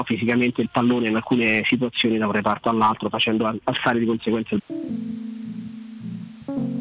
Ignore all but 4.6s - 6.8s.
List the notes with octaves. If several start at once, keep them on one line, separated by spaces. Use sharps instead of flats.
D4 E4
C4
A#2 F3 G#3 A3 B3
A#2 F3 G#3
A#2 F3 G#3
C#4
C#3 F#3 A#3 C4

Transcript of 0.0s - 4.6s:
fisicamente il pallone in alcune situazioni da un reparto all'altro, facendo alzare di conseguenza il